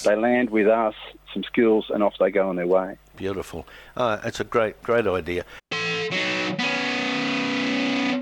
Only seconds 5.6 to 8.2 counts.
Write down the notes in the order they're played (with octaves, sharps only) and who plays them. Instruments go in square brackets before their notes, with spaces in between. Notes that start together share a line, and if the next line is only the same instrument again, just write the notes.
[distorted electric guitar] A4 C6
F#3 D#4
B3 C#4